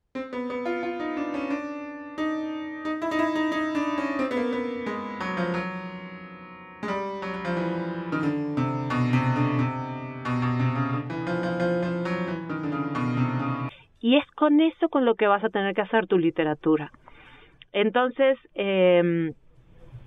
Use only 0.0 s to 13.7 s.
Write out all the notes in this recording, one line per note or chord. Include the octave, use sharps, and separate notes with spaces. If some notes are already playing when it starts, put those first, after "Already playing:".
C4
B3
B3
F4
F4
D#4
D4
C#4
D4
D#4
D#4
E4
D#4
E4
D#4
D#4
D4
C#4
C4
B3
A#3
B3
G#3
F#3
F3
F#3
G#3
G3
F#3
F#3
F3
E3
D#3
D3
C3
B2
C3
D3
C3
B2
B2
C3
C#3
D3
E3
F3
F3
F3
F3
F#3
E3
D#3
D3
C#3
B2
C3
C#3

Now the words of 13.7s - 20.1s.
Y es con eso con lo que vas a tener que hacer tu literatura. Entonces, eh,